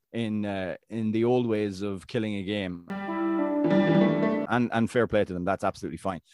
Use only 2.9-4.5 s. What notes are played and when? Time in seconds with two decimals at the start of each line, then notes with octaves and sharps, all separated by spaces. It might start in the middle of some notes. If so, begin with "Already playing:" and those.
Already playing: G3
3.08 E4
3.39 D4
3.64 E3
3.70 G3
3.87 E3
3.94 G3
4.01 A3
4.22 A3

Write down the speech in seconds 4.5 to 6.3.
And and fair play to them, that's absolutely fine.